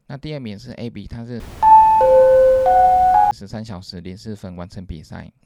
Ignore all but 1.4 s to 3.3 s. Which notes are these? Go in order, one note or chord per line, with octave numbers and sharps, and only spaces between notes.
A5
C5
F#5
G#5